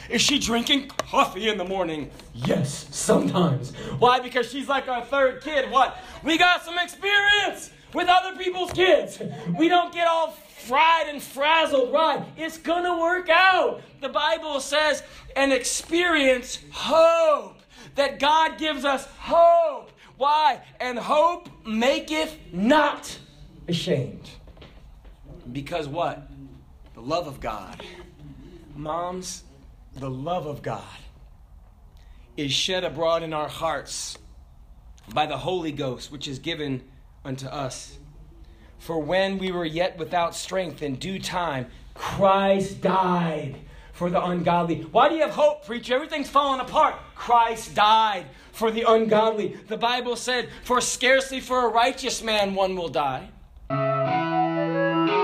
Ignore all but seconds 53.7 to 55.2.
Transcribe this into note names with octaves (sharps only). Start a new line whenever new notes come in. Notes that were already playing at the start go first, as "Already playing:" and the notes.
Already playing: C#3 E5
E3 F#5
E5
F#5
E5
D5
B4
C#5
E4
F#3 G#4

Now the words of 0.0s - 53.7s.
Is she drinking coffee in the morning? Yes, sometimes. Why? Because she's like our third kid. What? We got some experience with other people's kids. We don't get all fried and frazzled. Right? It's gonna work out. The Bible says, and experience hope. That God gives us hope. Why? And hope maketh not ashamed. Because what? The love of God. Moms, the love of God is shed abroad in our hearts by the Holy Ghost, which is given unto us. For when we were yet without strength in due time, Christ died for the ungodly. Why do you have hope, preacher? Everything's falling apart. Christ died for the ungodly. The Bible said, For scarcely for a righteous man one will die,